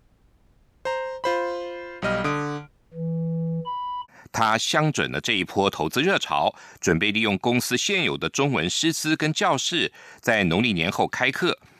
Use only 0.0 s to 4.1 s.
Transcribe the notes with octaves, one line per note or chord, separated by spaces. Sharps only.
C5 A#5
F4 C5 B5
B1 G3 D#5 F6
D3 D#6 D7
E3
B5